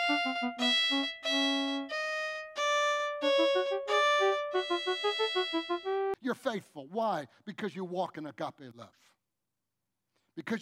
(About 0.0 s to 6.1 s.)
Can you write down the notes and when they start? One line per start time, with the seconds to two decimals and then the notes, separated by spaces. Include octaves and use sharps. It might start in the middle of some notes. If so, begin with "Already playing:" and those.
Already playing: F5
0.09 D4
0.25 C4
0.42 B3
0.59 B3 E5
0.91 C#4
1.24 C#4 E5
1.90 D#5
2.56 D5
3.22 D4 C#5
3.39 E4
3.55 F#4
3.71 G4
3.88 G#4 D5
4.21 G4
4.54 F#4 E5
4.70 F4
4.87 F#4
5.04 G#4
5.19 A4
5.36 F#4
5.53 E4
5.70 F4
5.86 G4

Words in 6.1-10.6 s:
you're faithful. Why? Because you walk in agape love. Because